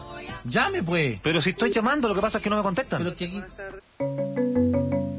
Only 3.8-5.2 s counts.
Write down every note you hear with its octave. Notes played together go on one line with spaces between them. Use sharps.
C#3 C#4 C#5
G3 C#4 C#5
B3 C#4 B4
F#2 B3 B4
C#3 C#4 C#5
G3 C#4 C#5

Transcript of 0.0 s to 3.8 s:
Llame pues. Pero si estoy llamando, lo que pasa es que no me contestan. Pero que aquí...